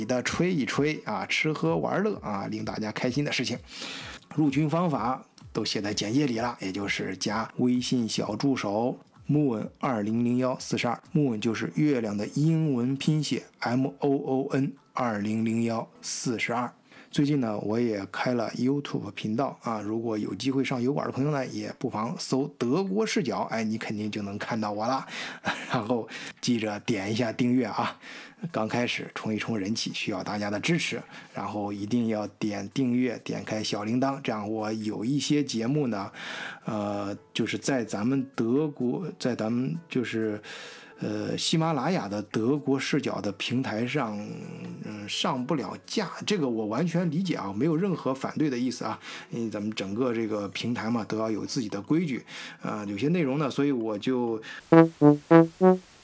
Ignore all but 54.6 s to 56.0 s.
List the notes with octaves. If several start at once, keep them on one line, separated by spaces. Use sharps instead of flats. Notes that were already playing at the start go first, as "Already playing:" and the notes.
E3
D3
E3
F#3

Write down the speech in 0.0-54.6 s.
的吹一吹啊，吃喝玩乐啊，令大家开心的事情。入群方法都写在简介里了，也就是加微信小助手 moon 二零零幺四十二，moon 就是月亮的英文拼写 m o o n 二零零幺四十二。最近呢，我也开了 YouTube 频道啊，如果有机会上油管的朋友呢，也不妨搜德国视角，哎，你肯定就能看到我了。然后记着点一下订阅啊。刚开始冲一冲人气需要大家的支持，然后一定要点订阅，点开小铃铛，这样我有一些节目呢，呃，就是在咱们德国，在咱们就是。呃，喜马拉雅的德国视角的平台上，嗯，上不了架，这个我完全理解啊，没有任何反对的意思啊。因为咱们整个这个平台嘛，都要有自己的规矩啊。有些内容呢，所以我就，